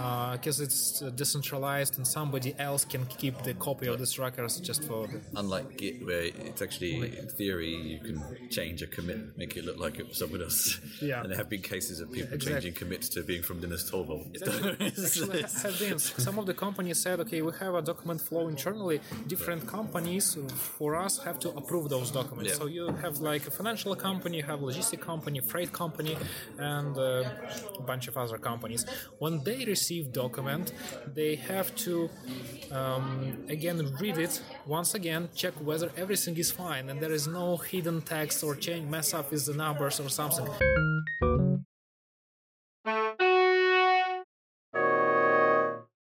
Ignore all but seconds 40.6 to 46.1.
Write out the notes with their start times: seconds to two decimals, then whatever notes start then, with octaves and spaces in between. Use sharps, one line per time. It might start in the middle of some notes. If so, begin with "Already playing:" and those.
40.61 G1 C#2 C5 G6 G#6 C#7
40.76 D#3 F6
41.07 A#6
41.21 A1 D#2 A#3 F#4 B4 D6
41.35 C#3 F#3
42.86 A3
43.21 F#4
44.75 A#2 D#3 C4 F#4 C#5 D#5